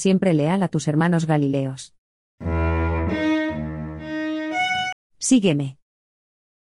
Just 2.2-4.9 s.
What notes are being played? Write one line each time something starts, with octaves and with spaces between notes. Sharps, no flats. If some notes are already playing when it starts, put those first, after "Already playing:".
E2
D#4
D#2
D#4
F#5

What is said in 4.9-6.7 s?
Sígueme.